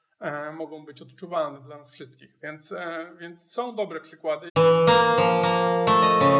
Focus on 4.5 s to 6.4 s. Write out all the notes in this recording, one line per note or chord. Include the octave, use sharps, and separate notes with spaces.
E3
A#3
F3
A#3
A3
D#5
C#3